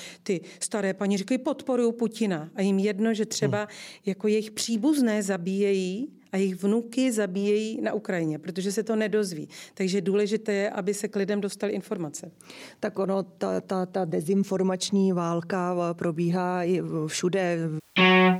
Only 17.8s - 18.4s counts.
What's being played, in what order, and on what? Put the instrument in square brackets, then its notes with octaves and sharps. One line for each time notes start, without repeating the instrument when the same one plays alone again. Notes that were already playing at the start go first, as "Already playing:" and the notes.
[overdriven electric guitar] F#3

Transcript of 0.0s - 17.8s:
ty staré paní říkají, podporují Putina. A jim jedno, že třeba hmm. jako jejich příbuzné zabíjejí a jejich vnuky zabíjejí na Ukrajině, protože se to nedozví. Takže důležité je, aby se k lidem dostaly informace. Tak ono, ta, ta, ta dezinformační válka eh, probíhá i všude.